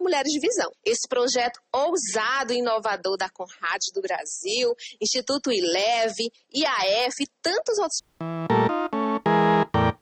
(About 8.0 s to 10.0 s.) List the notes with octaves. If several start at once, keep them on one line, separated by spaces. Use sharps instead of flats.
E3
A#2 G3 A3 A4 A#4
D#4 F4
A3 C#4
E3 G#3 G#4 A#4
E2 A2 A#4 D5 G5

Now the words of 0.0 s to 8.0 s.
Mulheres de Visão. Esse projeto ousado e inovador da Conrad do Brasil, Instituto Ileve, IAF e tantos outros